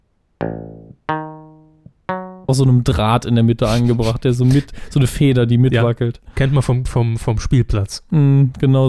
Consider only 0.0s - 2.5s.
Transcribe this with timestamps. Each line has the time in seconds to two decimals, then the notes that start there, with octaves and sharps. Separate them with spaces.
0.41 A1
1.09 D#3
2.09 F#3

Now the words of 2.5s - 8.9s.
auf so einem Draht in der Mitte angebracht, der so mit, so eine Feder, die mitwackelt. Kennt man vom, vom, vom Spielplatz. Mm, genau